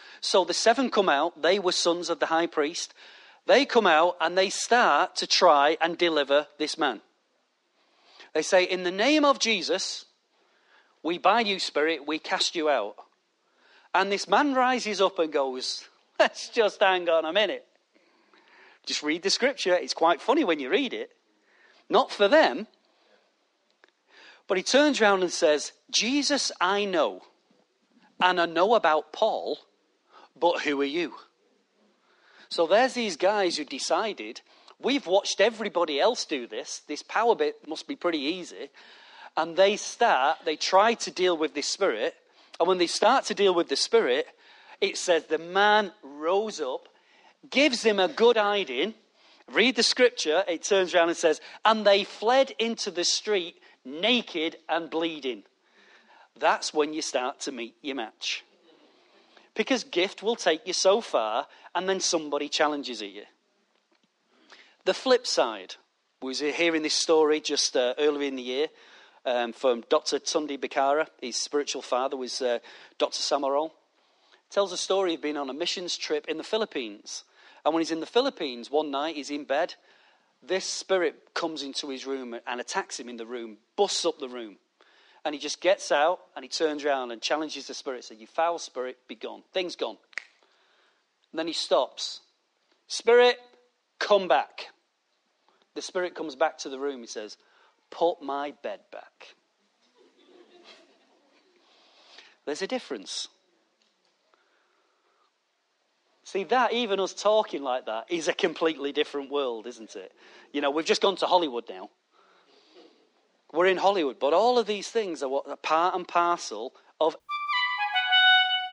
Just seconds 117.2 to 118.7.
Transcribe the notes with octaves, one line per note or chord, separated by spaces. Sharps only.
D6
D6
B5
G#5
F#5
F#5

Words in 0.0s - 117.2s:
So the seven come out, they were sons of the high priest. They come out and they start to try and deliver this man. They say, In the name of Jesus, we bind you, spirit, we cast you out. And this man rises up and goes, Let's just hang on a minute. Just read the scripture. It's quite funny when you read it. Not for them. But he turns around and says, Jesus, I know. And I know about Paul, but who are you? So there's these guys who decided, we've watched everybody else do this. This power bit must be pretty easy. And they start, they try to deal with this spirit. And when they start to deal with the spirit, it says the man rose up, gives him a good hiding. Read the scripture, it turns around and says, and they fled into the street naked and bleeding. That's when you start to meet your match. Because gift will take you so far, and then somebody challenges you. The flip side was hearing this story just uh, earlier in the year um, from Dr. Tunde Bakare. His spiritual father was uh, Dr. Samarol. Tells a story of being on a missions trip in the Philippines. And when he's in the Philippines, one night he's in bed. This spirit comes into his room and attacks him in the room, busts up the room. And he just gets out and he turns around and challenges the spirit, says, You foul spirit, be gone. Thing's gone. And then he stops. Spirit, come back. The spirit comes back to the room. He says, Put my bed back. There's a difference. See, that, even us talking like that, is a completely different world, isn't it? You know, we've just gone to Hollywood now. We're in Hollywood, but all of these things are what are part and parcel of